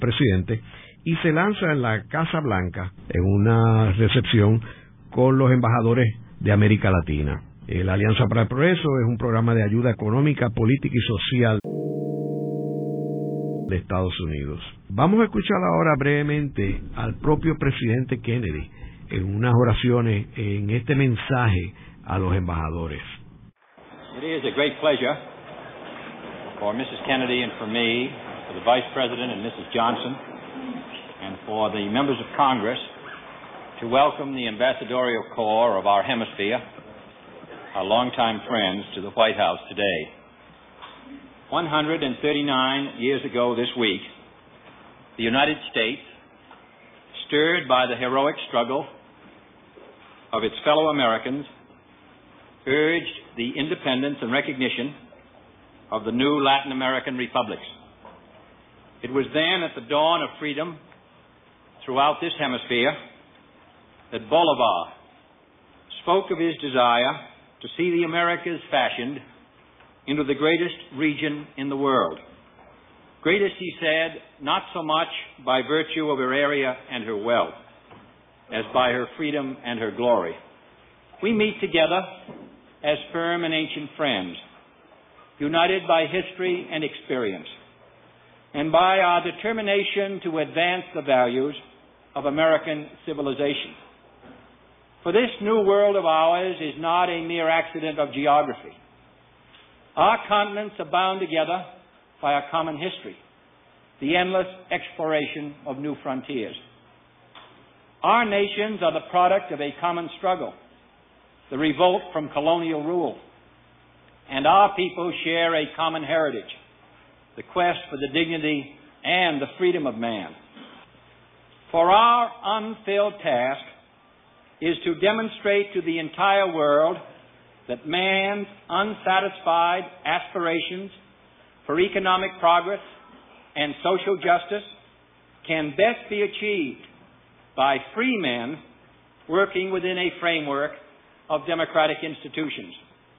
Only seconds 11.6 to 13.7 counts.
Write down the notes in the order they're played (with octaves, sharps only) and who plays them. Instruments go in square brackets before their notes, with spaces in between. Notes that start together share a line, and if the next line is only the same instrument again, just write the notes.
[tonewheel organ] D3 D#3 F#3 G#3 A#3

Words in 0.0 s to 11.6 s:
presidente, y se lanza en la Casa Blanca en una recepción con los embajadores de América Latina. Eh, la Alianza para el Progreso es un programa de ayuda económica, política y social